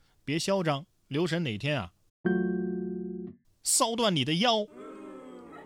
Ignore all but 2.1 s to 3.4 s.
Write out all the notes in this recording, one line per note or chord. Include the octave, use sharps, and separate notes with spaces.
E2 F#3 A3 F4 F#4 G6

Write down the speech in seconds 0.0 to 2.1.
别嚣张，留神哪天啊